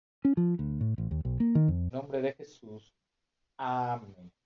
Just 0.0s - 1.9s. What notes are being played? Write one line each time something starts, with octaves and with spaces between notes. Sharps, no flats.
C#4
F3
D2
A2
A1
D#2
B1
A#3
D#3
F2